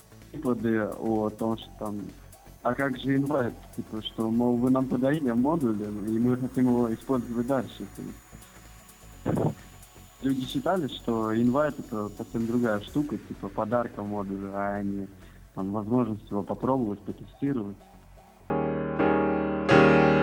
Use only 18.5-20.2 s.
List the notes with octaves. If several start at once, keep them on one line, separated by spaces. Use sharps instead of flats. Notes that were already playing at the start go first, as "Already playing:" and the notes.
Already playing: D#2 D#3 G3 C#4 G#4
D#2 D#3 G3 C#4 G#4
D#2 D#3 G3 C#4 G#4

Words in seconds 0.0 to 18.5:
приклады о том, что там а как же инвайт? Типа, что, мол, вы нам подарили модуль, и мы хотим его использовать дальше. Люди считали, что инвайт это совсем другая штука, типа подарка модуля, а не там, возможность его попробовать, потестировать.